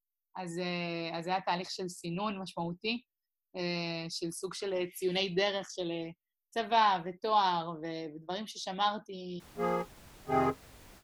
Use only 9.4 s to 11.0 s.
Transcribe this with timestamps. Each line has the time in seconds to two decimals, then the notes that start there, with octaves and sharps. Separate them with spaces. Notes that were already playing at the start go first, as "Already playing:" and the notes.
9.58 F3 A#3 G#4
10.26 F2 C3 D#3 C4 G#4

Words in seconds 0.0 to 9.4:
אז, אה, זה היה תהליך של סינון משמעותי, אה, של סוג של ציוני דרך, של צבא ותואר ודברים ששמרתי,